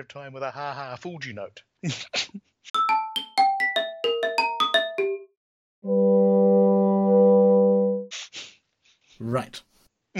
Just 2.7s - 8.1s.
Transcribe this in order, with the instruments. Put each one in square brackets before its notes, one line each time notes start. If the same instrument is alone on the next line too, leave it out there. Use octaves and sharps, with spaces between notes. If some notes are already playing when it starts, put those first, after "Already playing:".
[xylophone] E6
A5
G7
G5
B6
E5
A#4
E5
A#5
D#6
E5
G4
[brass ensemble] G3 B4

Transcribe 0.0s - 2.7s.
of time with a ha ha fooled you note.